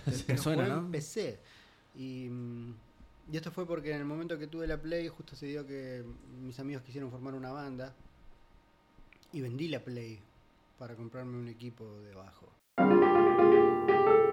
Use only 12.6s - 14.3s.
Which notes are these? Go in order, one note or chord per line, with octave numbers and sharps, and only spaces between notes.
D3 G3 C4 F5
F4
G4
F4
G4
F4
G4
G4
A4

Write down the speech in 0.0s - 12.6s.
te lo suena, jugué ¿no? en PC. Y, mm, y esto fue porque en el momento que tuve la Play, justo se dio que mis amigos quisieron formar una banda. Y vendí la Play para comprarme un equipo de bajo.